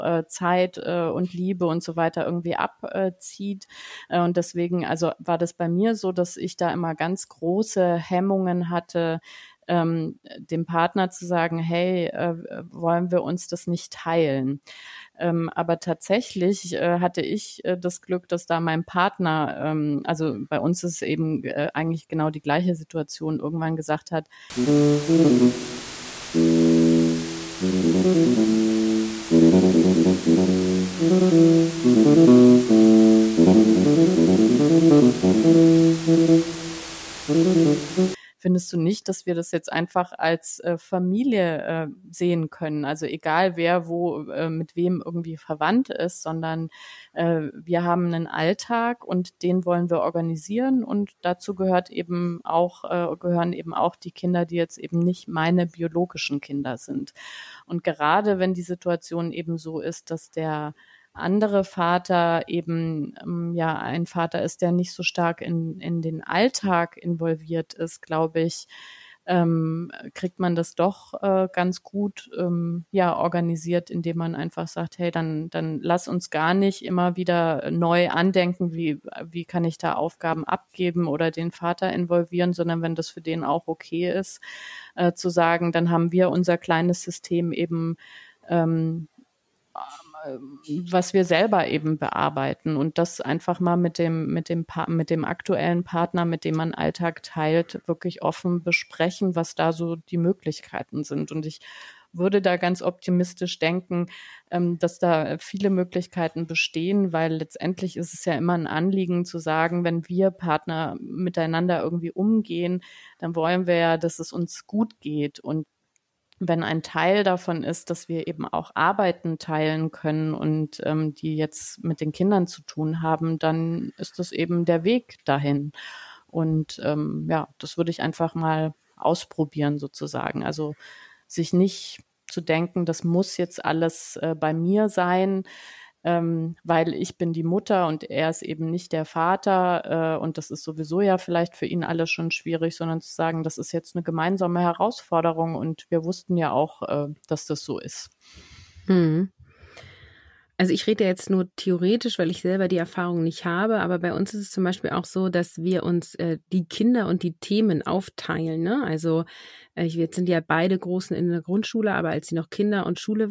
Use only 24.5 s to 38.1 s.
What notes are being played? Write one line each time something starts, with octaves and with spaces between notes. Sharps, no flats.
B2
D3
E3
E3
D3
B2
B2
E2
F#2
F#2
E2
F#2
F#3
E3
B2
A2
A2
E2
E2
F#2
F#2
E2
F#2
E2
F#2
E2
F#2
F#2
E3
F#3
F#3
E3
B2
A2
D3
E3
B2
A2
E2
F#2
A2
A2
F#2
D3
E3
F#3
E2
F#2
A2
B2
D3
E3
E3
D3
B2
F#2
A2
E3
E3
E3
E3
E3
D3
E3
F#3
E3
D3
F#3